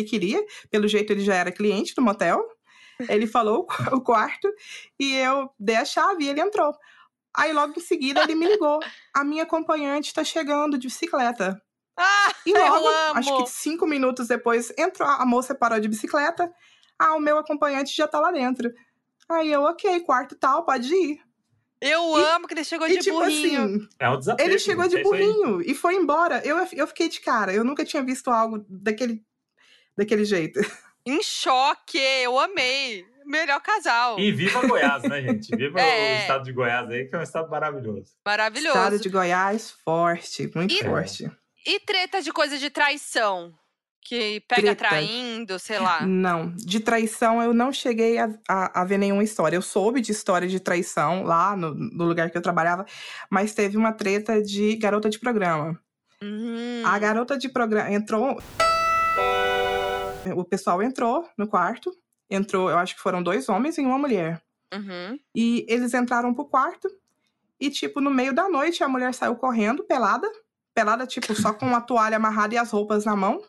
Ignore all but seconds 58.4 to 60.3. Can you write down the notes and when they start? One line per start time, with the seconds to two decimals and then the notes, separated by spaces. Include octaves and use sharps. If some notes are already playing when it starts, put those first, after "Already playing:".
58.60 E5
59.18 G3 B4 F#5